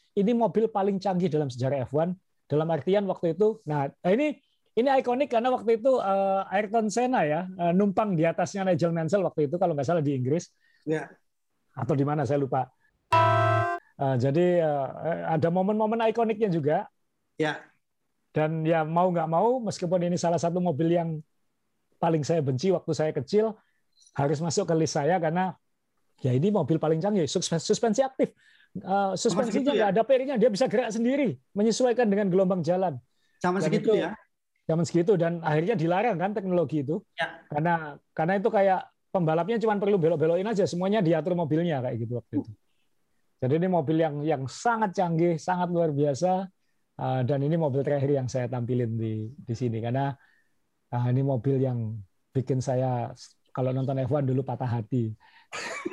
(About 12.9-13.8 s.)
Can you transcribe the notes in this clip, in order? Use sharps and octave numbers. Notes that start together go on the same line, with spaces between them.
A2 F4 G4 E5 B5